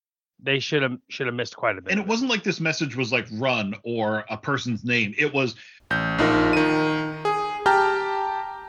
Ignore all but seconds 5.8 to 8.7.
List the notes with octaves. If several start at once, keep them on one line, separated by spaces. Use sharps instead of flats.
A1 G6
A#1 D#4 F4 A#4
D#3 D#7
G#4
G4 G5 A5 A#5 F6 G6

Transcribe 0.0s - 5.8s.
they should have should have missed quite a bit. and it wasn't like this message was like run or a person's name it was